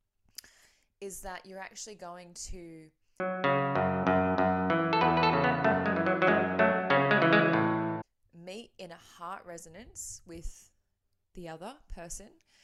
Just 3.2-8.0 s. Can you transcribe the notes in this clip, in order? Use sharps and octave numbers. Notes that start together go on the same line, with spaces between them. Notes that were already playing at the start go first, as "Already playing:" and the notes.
Already playing: F#3
C#3
F#2
F#2
F#2
E3
A4
E2 B4
B4
A4
C#3
B3
F#2 A3
G#3
E3
F#3
F#3
F#2 G#3
F#3 A3
C#3 C#4
G#3
E3
G#3
A2